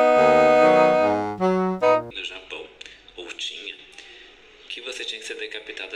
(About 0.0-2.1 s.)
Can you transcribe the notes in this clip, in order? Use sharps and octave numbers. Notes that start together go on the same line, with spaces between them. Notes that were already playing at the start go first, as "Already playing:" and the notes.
Already playing: B3 D#4
D#2
D#3 F#3
G#2
F#3
A#2 B3 D#4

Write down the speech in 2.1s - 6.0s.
no Japão, ou tinha, que você tinha que ser decapitado